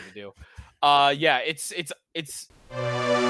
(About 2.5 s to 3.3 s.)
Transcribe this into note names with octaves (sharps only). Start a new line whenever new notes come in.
B2 C5 D5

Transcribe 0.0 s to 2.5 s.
to do. Uh, yeah, it's it's it's